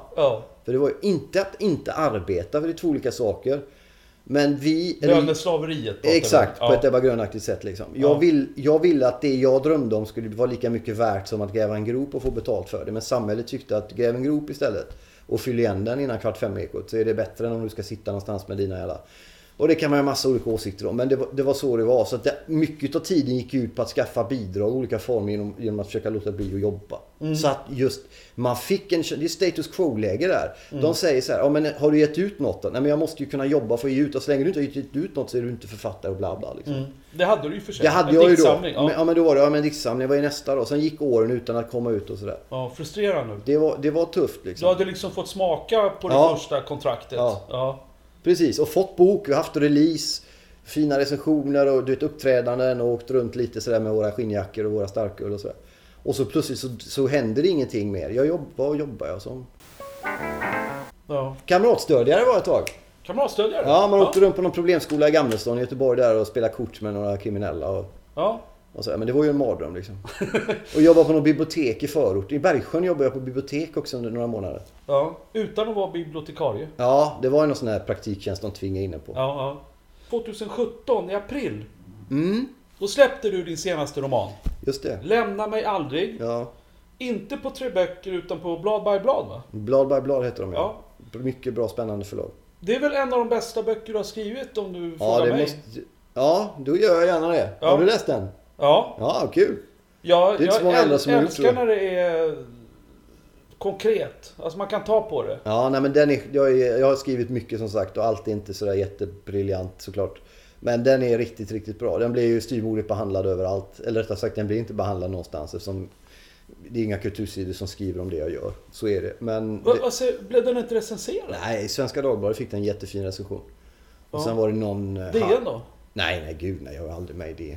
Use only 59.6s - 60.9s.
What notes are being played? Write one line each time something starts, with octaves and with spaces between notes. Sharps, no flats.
C#5
G#3 D4 G4 F#5
D2 E4
F3 G3 G#3 D4 D#4 F#4
A3 C4 D#4 G#4 C5
C#3